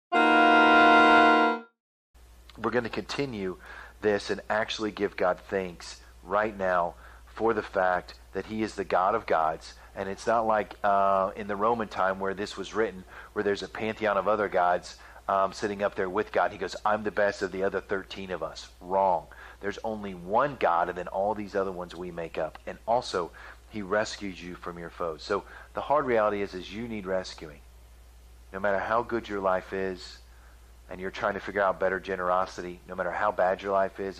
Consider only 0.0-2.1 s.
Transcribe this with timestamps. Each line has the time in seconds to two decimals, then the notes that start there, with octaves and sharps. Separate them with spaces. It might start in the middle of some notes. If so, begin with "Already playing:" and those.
0.13 A#3 D#4 F4 F#4 B4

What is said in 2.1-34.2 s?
we're going to continue this and actually give God thanks right now for the fact that he is the God of gods. And it's not like uh, in the Roman time where this was written, where there's a pantheon of other gods um, sitting up there with God. He goes, I'm the best of the other 13 of us. Wrong. There's only one God, and then all these other ones we make up. And also, he rescues you from your foes. So the hard reality is, is you need rescuing. No matter how good your life is, and you're trying to figure out better generosity, no matter how bad your life is